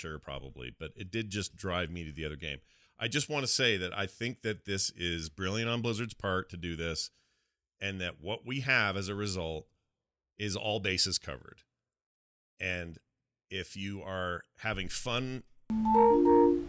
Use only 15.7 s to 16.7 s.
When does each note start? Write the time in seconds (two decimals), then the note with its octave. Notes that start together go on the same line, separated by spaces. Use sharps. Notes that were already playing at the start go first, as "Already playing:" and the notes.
Already playing: A3
15.85 A5
15.94 A#4 A#5
16.10 D4 F4
16.25 A#4 A#5